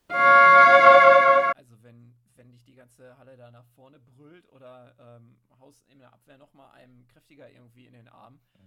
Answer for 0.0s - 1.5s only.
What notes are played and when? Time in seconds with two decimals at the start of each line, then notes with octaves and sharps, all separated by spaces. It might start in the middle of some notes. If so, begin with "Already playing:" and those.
0.14 C#5 F5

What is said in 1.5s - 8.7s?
Also wenn, wenn dich die ganze Halle da nach vorne brüllt oder ähm, haust in der Abwehr nochmal einem kräftiger irgendwie in den Arm.